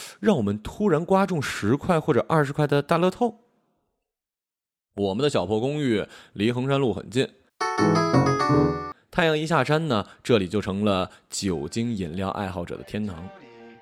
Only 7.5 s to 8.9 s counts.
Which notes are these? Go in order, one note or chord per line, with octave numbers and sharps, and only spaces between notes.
F#4 A4
G#2 E3 F#4 A4
E4 G#4
F#1 F#4
G#4
D4 F#4
E2 D3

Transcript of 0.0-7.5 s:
让我们突然刮中十块或者二十块的大乐透。我们的小破公寓离衡山路很近，